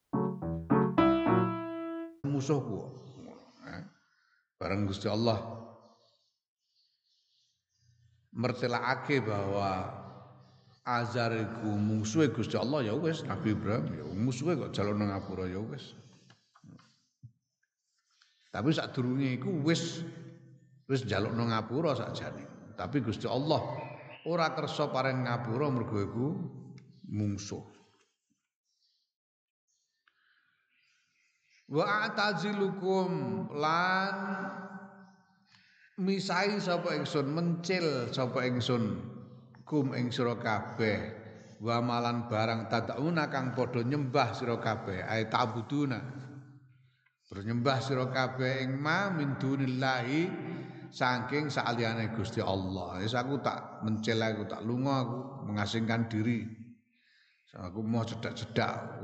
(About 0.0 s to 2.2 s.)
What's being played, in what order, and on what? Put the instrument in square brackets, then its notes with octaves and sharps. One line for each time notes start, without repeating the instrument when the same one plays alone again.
[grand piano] C#3 F#3 A3
E2
C#3 F#3 A3
C2 E4
A#2 F#3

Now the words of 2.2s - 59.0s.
musuhku ya. bareng Gusti Allah mertelaake bahwa Azar iku musuhe Gusti Allah ya wis Nabi Ibrahim ya musuhe kok jalur nang ngapura ya wis. Tapi sadurunge iku wis wis njaluk nang ngapura sakjane. Tapi Gusti Allah ora kersa paring ngapura mergo iku mungsuh. Wa atazilukum lan misai sapa ingsun mencil sapa ingsun kum ing sira kabeh wa malan barang tadauna kang padha nyembah sira kabeh ay ta'buduna bernyembah sira kabeh ing ma min dunillahi saking saliyane Gusti Allah. Wis aku tak mencel aku tak lunga aku mengasingkan diri. Aku mau cedak-cedak